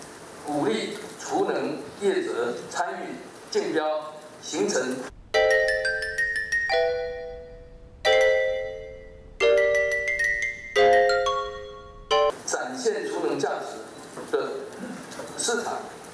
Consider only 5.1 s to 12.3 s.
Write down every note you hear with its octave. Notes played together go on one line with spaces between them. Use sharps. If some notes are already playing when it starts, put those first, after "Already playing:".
A4 C5 D#5 G5 B6
A#6
A6
G6
A6
A#6
A6
A#6
B4 E5 G5
A4 C5 D#5 G5 B6
C7
B6
G4 A#4 D5 C7
B6
B6
B6
C7
A#6
B6
C7
G#4 C5 F5 B6
A#6
F6
C#6
A4 D5 G5 C6